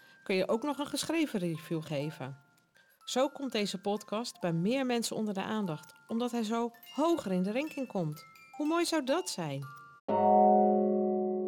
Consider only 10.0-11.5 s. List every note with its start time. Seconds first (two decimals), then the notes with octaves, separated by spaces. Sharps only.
10.08 G#2 F#3 E5 F#5